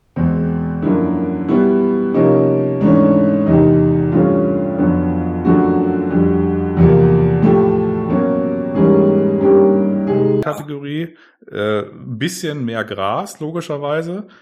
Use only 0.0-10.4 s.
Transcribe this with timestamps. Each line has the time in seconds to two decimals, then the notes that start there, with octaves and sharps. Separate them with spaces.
0.16 E2 B2 G#3 C4
0.82 F#2 D3 F3 A#3 E4
1.48 B2 G3 B3 E4
2.14 C3 F3 A#3 C#4 D#4
2.80 G#2 E3 A3 C#4 D4
3.46 E2 C3 D#3 D#4
4.12 G2 E3 A3 C#4 F4
4.78 F2 D3 F#3 B3
5.45 F#2 D3 F3 A3 C4 F#4
6.11 F2 D3 G3
6.77 E2 C3 F3 A#3
7.42 A2 F3 A3 G4
8.09 B2 F#3 A#3 C#4
8.75 G#2 E3 G3 A#3 C#4 G#4
9.41 G2 D#3 G3 A#3 C#4 G4
10.07 C3 D#3 G#3 G#4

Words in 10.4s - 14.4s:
Kategorie. Äh, bisschen mehr Gras, logischerweise.